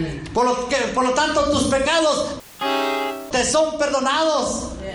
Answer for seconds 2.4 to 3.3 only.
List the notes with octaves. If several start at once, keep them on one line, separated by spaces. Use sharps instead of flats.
C#4 D#4 G4 G#4 E5